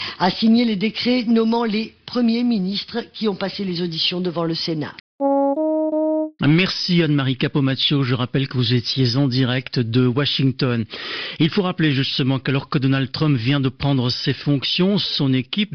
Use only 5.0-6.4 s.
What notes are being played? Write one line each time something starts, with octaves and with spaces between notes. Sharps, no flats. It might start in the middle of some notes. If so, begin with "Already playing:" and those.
C#4
D#4
D#4